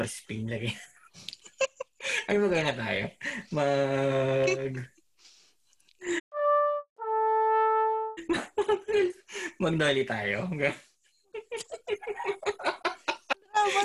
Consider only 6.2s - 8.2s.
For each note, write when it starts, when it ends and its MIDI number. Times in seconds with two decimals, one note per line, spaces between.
6.35 6.77 74
7.00 8.10 69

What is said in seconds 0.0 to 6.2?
crispy lagay. Ay, magay na tayo. Mag...